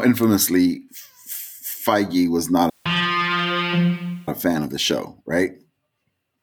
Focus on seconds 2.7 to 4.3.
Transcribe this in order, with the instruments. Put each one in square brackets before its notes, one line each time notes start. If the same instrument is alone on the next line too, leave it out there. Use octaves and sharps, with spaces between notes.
[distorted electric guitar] F3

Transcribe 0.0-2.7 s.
infamously, Feige was not